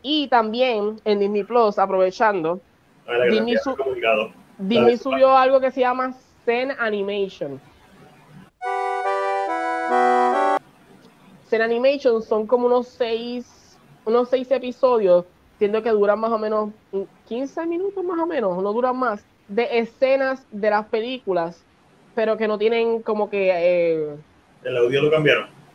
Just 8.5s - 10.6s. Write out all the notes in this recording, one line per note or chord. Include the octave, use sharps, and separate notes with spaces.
G4 B4 F#5
G4 B4 D5 G5
E4 B4 F#5
B3 F#4 B4 E5 G5
D4 G4 C#5 E5 G5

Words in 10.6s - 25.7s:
Zen Animation son como unos seis unos seis episodios, siendo que duran más o menos 15 minutos más o menos, no duran más, de escenas de las películas, pero que no tienen como que... Eh, el audio lo cambiaron.